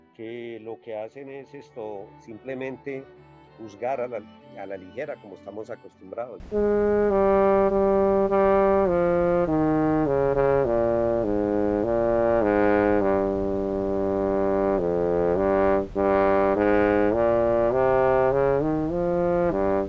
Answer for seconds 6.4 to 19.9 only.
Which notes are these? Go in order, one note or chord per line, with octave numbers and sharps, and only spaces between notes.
G#3
G3
G3
G3
F3
D#3
C#3
C#3
A#2
G#2
A#2
G#2
G2
F2
G2
G2
G#2
A#2
C3
C#3
D#3
F3
G2